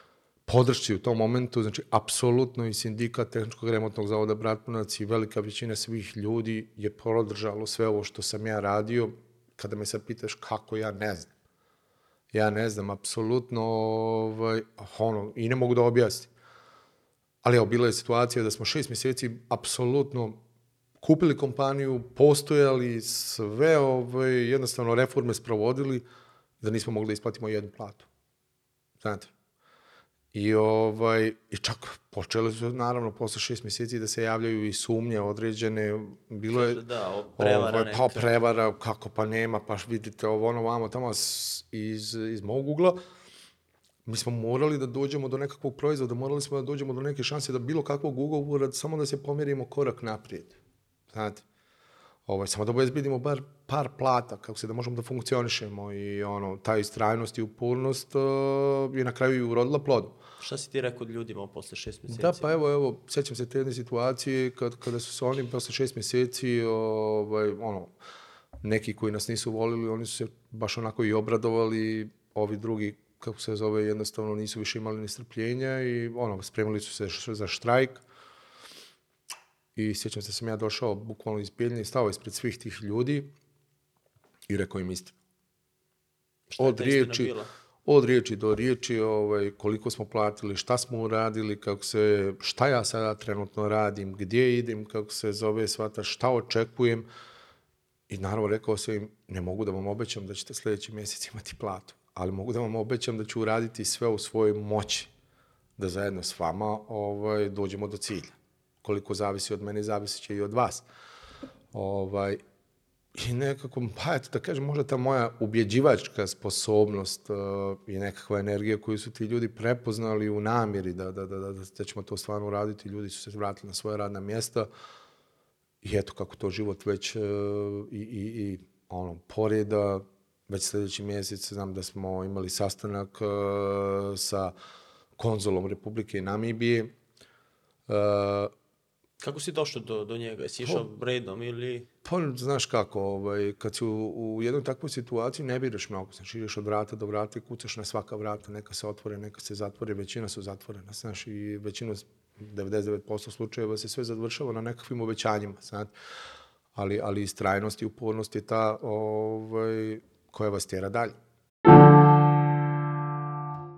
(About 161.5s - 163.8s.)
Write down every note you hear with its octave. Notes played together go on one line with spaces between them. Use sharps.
D3 F3 A4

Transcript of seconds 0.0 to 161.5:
podršci u tom momentu, znači apsolutno i sindikat tehničkog remontnog zavoda Bratpunac i velika većina svih ljudi je podržalo sve ovo što sam ja radio. Kada me sad pitaš kako, ja ne znam. Ja ne znam, apsolutno, ovaj, ono, i ne mogu da objasnim. Ali evo, bila je situacija da smo šest mjeseci apsolutno kupili kompaniju, postojali, sve ovaj, jednostavno reforme sprovodili, da nismo mogli da isplatimo jednu platu. Znate? I, ovaj, I čak počele su, naravno, posle šest mjeseci da se javljaju i sumnje određene. Bilo je... Da, prevara ovaj, pa prevara, kako pa nema, pa vidite ovo, ono, vamo, tamo, iz, iz mog ugla. Mi smo morali da dođemo do nekakvog proizvoda, morali smo da dođemo do neke šanse da bilo kakvog ugovora, samo da se pomjerimo korak naprijed. Znate? Ovaj, samo da obezbedimo bar par plata, kako se da možemo da funkcionišemo i ono, ta istrajnost i upornost uh, je na kraju i urodila plodom. Šta si ti rekao ljudima posle šest mjeseci? Da, pa evo, evo, sećam se te jedne situacije kad, kada su se oni posle šest mjeseci, ovaj, ono, neki koji nas nisu volili, oni su se baš onako i obradovali, ovi drugi, kako se zove, jednostavno nisu više imali ni strpljenja i ono, spremili su se za štrajk. I sjećam se da sam ja došao bukvalno iz Bijeljne i stao ispred svih tih ljudi i rekao im istinu Šta je od ta riječi, bila? Od riječi do riječi, ovaj, koliko smo platili, šta smo uradili, kako se, šta ja sada trenutno radim, gdje idem, kako se zove svata, šta očekujem. I naravno rekao sam im, ne mogu da vam obećam da ćete sljedeći mjesec imati platu, ali mogu da vam obećam da ću uraditi sve u svojoj moći da zajedno s vama ovaj, dođemo do cilja. koliko zavisi od mene, zavisi će i od vas. Ovaj, I nekako, pa eto da kažem, možda ta moja ubjeđivačka sposobnost uh, i nekakva energija koju su ti ljudi prepoznali u namjeri da, da, da, da, da ćemo to stvarno uraditi, ljudi su se vratili na svoje radna mjesta i eto kako to život već uh, i, i, i ono, poreda, već sljedeći mjesec znam da smo imali sastanak uh, sa konzolom Republike Namibije. Uh, Kako si došao do, do njega? Jesi išao redom ili... Pa, znaš kako, ovaj, kad si u, u jednoj takvoj situaciji ne biraš mnogo, znači ideš od vrata do vrata i kucaš na svaka vrata, neka se otvore, neka se zatvore, većina su zatvorena, znaš, i većinu, 99% slučajeva se sve završava na nekakvim obećanjima, znate, ali, ali istrajnost i upornost je ta ovaj, koja vas tjera dalje,